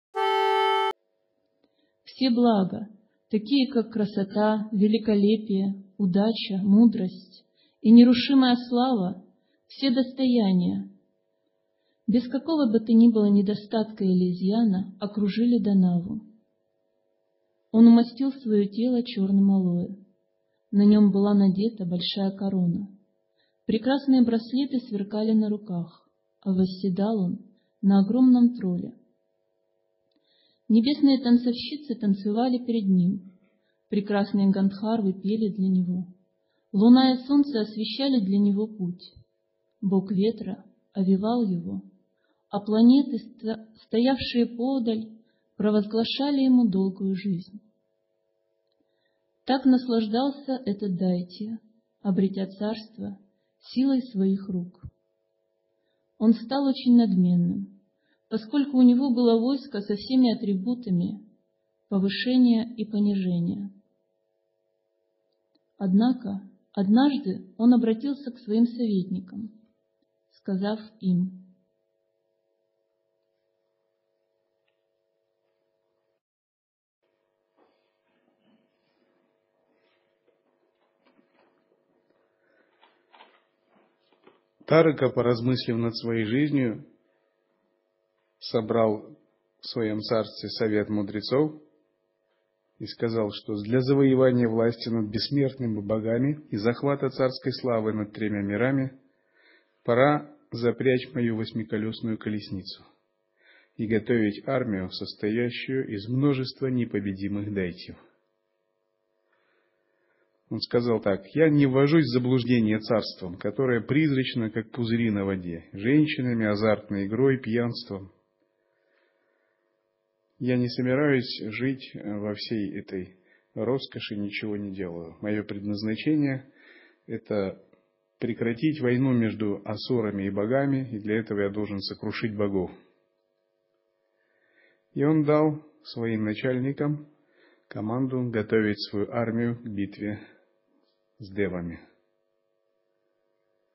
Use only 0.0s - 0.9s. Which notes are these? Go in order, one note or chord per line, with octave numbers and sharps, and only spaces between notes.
G4 A4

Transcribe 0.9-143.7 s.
Все блага, такие как красота, великолепие, удача, мудрость и нерушимая слава, все достояния, без какого бы то ни было недостатка или изъяна, окружили Данаву. Он умастил свое тело черным алоэ. На нем была надета большая корона. Прекрасные браслеты сверкали на руках, а восседал он на огромном тролле. Небесные танцовщицы танцевали перед ним, прекрасные гандхарвы пели для него, луна и солнце освещали для него путь, бог ветра овивал его, а планеты, стоявшие подаль, провозглашали ему долгую жизнь. Так наслаждался этот Дайтия, обретя царство силой своих рук. Он стал очень надменным, поскольку у него было войско со всеми атрибутами повышения и понижения. Однако Однажды он обратился к своим советникам, сказав им, Тарака, поразмыслив над своей жизнью, собрал в своем царстве совет мудрецов и сказал, что для завоевания власти над бессмертными богами и захвата царской славы над тремя мирами пора запрячь мою восьмиколесную колесницу и готовить армию, состоящую из множества непобедимых дайтев. Он сказал так, «Я не ввожусь в заблуждение царством, которое призрачно, как пузыри на воде, женщинами, азартной игрой, пьянством, я не собираюсь жить э, во всей этой роскоши, ничего не делаю. Мое предназначение– это прекратить войну между асурами и богами, и для этого я должен сокрушить богов. И он дал своим начальникам команду готовить свою армию к битве с девами.